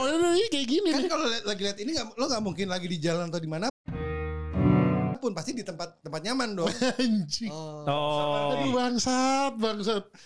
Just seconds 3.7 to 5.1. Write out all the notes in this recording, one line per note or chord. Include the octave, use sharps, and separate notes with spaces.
D#2 D#3
F#2 B2 D3 F3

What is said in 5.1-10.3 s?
pun, pasti di tempat tempat nyaman dong. Anjing. Oh. Aduh bangsat, bangsat.